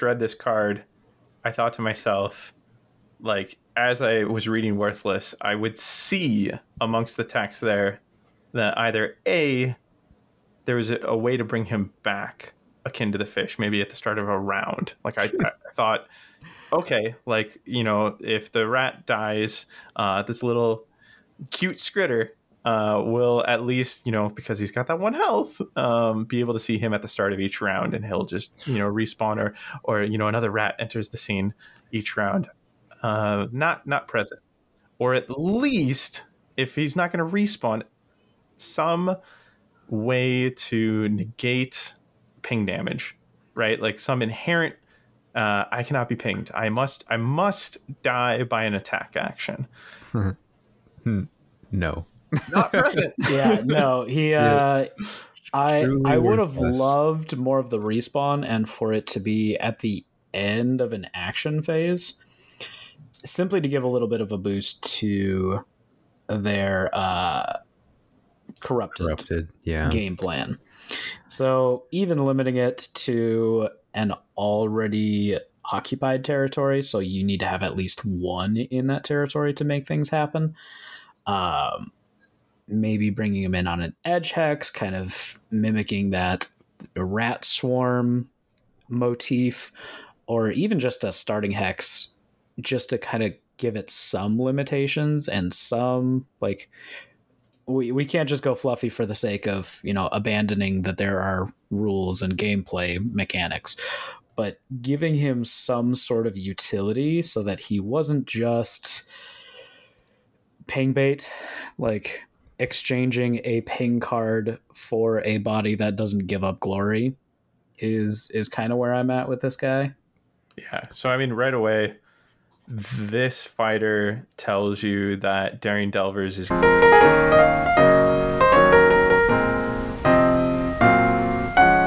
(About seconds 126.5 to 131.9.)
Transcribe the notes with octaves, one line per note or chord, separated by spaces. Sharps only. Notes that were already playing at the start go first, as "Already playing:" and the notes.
Already playing: F3 G#3 C4
A#4
A#4
G#4
D#3 A#3 C#4 A#4
D#5
F5
F5
C#3 F#3 A#3 D#5
C5
D#3 F#3 A#3 C#4 C#5
A#4
A#4
A#4
A#2 G#3 C4 A#4
C3 F3 C4 D#5
A#2 F#3 C4 F5
F3 G#3 C#4 F#5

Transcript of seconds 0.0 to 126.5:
read this card, I thought to myself, like, as I was reading Worthless, I would see amongst the text there that either A, there was a, a way to bring him back akin to the fish, maybe at the start of a round. Like, I, I thought, okay, like, you know, if the rat dies, uh, this little cute Skritter uh, will at least, you know, because he's got that one health, um, be able to see him at the start of each round, and he'll just, you know, respawn or, or you know, another rat enters the scene each round. Uh, not not present, or at least if he's not going to respawn, some way to negate ping damage, right? Like some inherent. Uh, I cannot be pinged. I must. I must die by an attack action. No. Not present. Yeah, no, he. Uh, I Truly I would have worthless. loved more of the respawn and for it to be at the end of an action phase, simply to give a little bit of a boost to their uh, corrupted, Corrupted. Yeah. game plan. So even limiting it to an already occupied territory, so you need to have at least one in that territory to make things happen. Um, maybe bringing him in on an edge hex, kind of mimicking that rat swarm motif, or even just a starting hex, just to kind of give it some limitations and some like we, we can't just go fluffy for the sake of you know abandoning that there are rules and gameplay mechanics but giving him some sort of utility so that he wasn't just ping bait like exchanging a ping card for a body that doesn't give up glory is is kind of where i'm at with this guy Yeah. So I mean, right away, this fighter tells you that Daring Delvers is